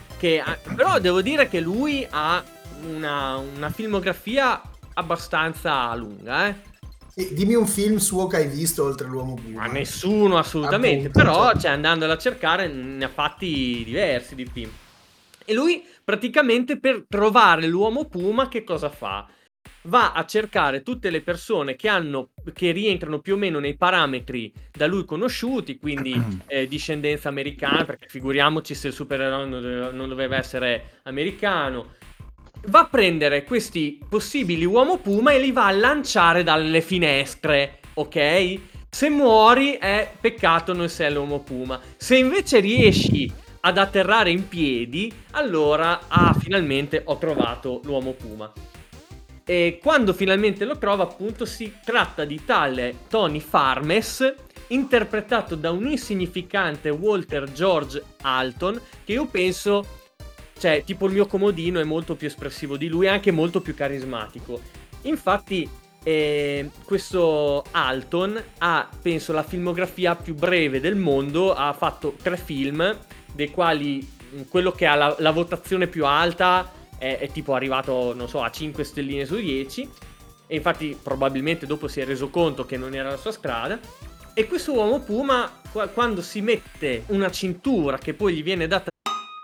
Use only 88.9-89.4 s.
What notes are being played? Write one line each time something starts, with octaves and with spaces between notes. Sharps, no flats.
D#6